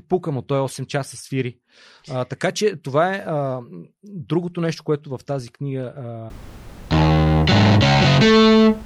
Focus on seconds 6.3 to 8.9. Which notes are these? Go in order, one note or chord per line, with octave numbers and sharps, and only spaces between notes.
D#2
G#2 F#3
C#2 C#4
C#3 F#3
A3